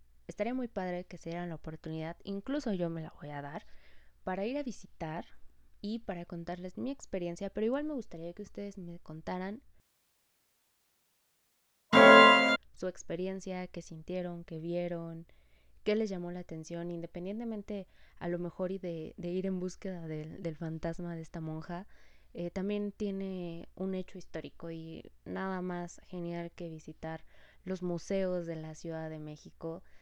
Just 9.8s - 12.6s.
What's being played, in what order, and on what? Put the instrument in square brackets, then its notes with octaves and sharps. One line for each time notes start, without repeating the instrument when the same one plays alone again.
[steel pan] A3 C4 C#5 [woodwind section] D#5 B5 C6 [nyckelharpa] F5